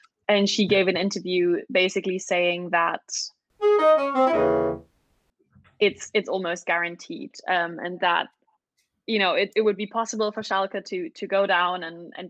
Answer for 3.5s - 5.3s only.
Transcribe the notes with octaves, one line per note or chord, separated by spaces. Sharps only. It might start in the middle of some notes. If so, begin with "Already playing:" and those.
G#4
D#4
C#4
C4
E4
D#2 C#3 E3 D#4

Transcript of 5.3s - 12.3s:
it's it's almost guaranteed, um, and that you know, it, it would be possible for Schalke to to go down and, and